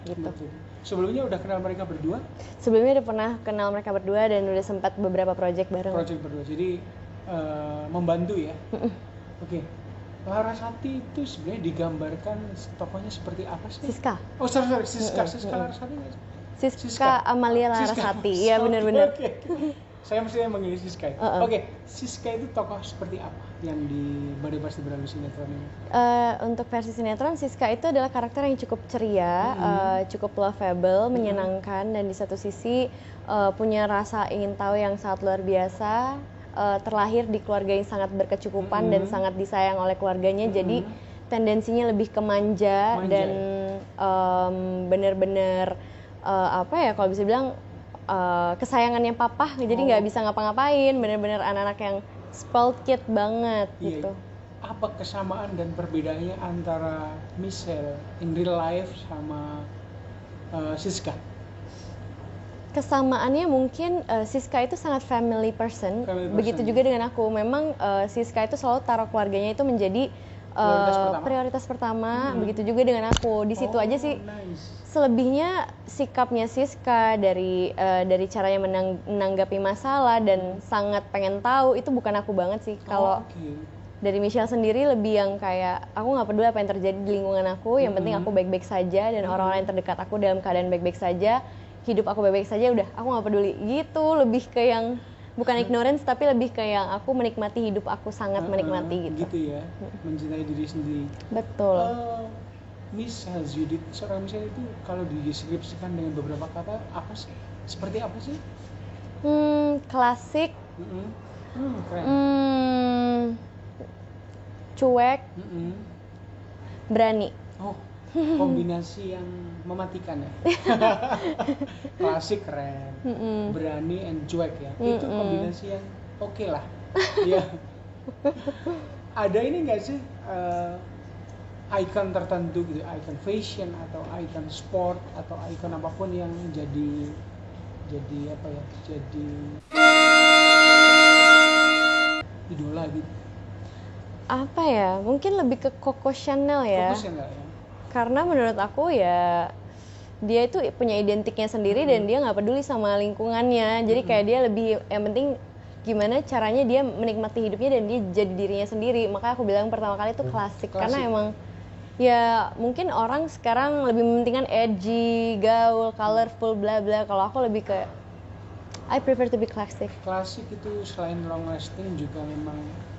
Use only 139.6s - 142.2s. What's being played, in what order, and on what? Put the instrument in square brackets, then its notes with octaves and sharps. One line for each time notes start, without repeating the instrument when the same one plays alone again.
[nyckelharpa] D#4 F5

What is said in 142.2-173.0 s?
idola gitu. Apa ya? Mungkin lebih ke Coco Chanel ya. Ya nggak ya? karena menurut aku ya dia itu punya identiknya sendiri dan dia nggak peduli sama lingkungannya jadi kayak dia lebih yang penting gimana caranya dia menikmati hidupnya dan dia jadi dirinya sendiri makanya aku bilang pertama kali itu klasik, karena Klasik. emang ya mungkin orang sekarang lebih mementingkan edgy gaul colorful bla bla kalau aku lebih ke I prefer to be classic Klasik itu selain long lasting juga memang